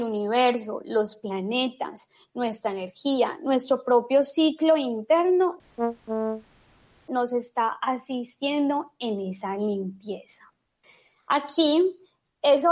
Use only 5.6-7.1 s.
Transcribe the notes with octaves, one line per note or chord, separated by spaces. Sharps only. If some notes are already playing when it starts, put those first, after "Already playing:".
A#3
A3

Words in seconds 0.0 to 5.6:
universo, los planetas, nuestra energía, nuestro propio ciclo interno